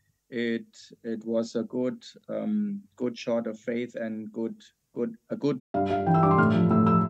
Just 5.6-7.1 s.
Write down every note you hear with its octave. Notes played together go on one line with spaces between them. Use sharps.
G2 F5
G2 F5
E3 G5
E6
G2 D6
C6
A2 F6
F3
A2 E6
F3 E6